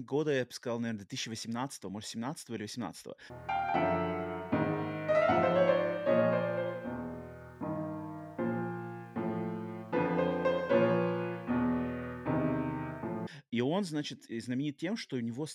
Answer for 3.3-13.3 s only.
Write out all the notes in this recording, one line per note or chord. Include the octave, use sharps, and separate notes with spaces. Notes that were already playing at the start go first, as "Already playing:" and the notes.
Already playing: E2 B2
F5 G5
G5
F#2 D3 F3 E5 F#5
G#2 D#3
D#5
E5
F5
G#2 F3 E5 F#5
C5
C#5
C5 D5
A#2 F3 C#5 D#5
C5 D5
C5
E2 B2
G2 D#3
A#2 F3 C5
A2 F3
F2 D3 F3 B4
C5
C5
A#2 F3 B4 C#5
E2 B2
E2 C3 D#3
A2 F3